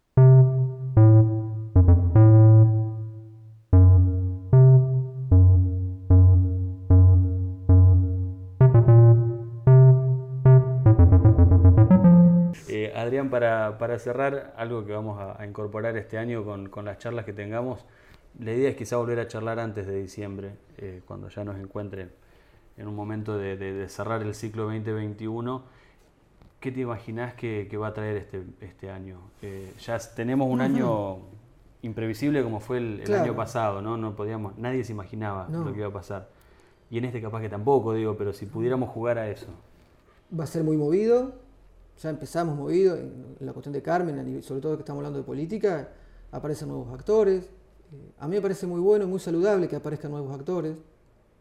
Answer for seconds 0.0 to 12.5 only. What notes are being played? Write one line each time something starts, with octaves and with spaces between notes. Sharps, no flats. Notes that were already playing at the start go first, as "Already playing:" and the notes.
C3
A2
F#2
F2
A2
F#2
C3
F#2
F#2
F#2
F#2
C3
A#2
A#2
C3
C3
A2
F2
F#2
A2
F2
F#2
F#2
A2
F#3
F3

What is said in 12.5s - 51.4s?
Eh, Adrián, para, para cerrar, algo que vamos a, a incorporar este año con, con las charlas que tengamos, la idea es quizá volver a charlar antes de diciembre, eh, cuando ya nos encuentren en un momento de, de- de cerrar el ciclo 2021. ¿Qué te imaginás que, que va a traer este, este año? Eh, ya tenemos un año imprevisible como fue el, el Claro. año pasado, ¿no? No podíamos, nadie se imaginaba No. lo que iba a pasar. Y en este capaz que tampoco, digo, pero si pudiéramos jugar a eso. Va a ser muy movido. Ya empezamos movido en, la cuestión de Carmen, sobre todo que estamos hablando de política. Aparecen nuevos actores. Eh, a mí me parece muy bueno y muy saludable que aparezcan nuevos actores.